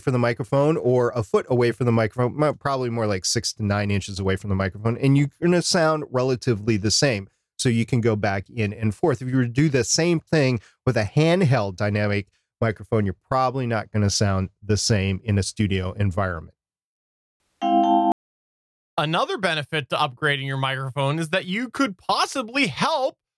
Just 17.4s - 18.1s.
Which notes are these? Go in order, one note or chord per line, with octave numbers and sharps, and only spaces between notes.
G#3 C4 E4 F5 G5
G5 A5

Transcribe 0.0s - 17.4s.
from the microphone or a foot away from the microphone, probably more like six to nine inches away from the microphone, and you're going to sound relatively the same. So you can go back in and forth. If you were to do the same thing with a handheld dynamic microphone, you're probably not going to sound the same in a studio environment.